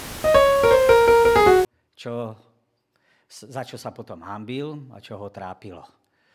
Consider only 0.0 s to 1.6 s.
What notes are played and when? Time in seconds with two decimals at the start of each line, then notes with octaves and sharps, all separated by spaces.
0.24 D#5
0.34 C#5
0.63 A#4
0.71 C5
0.89 A#4
1.08 A#4
1.25 A#4
1.36 G#4
1.46 F#4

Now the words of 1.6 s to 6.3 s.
čo, za čo sa potom hambil a čo ho trápilo.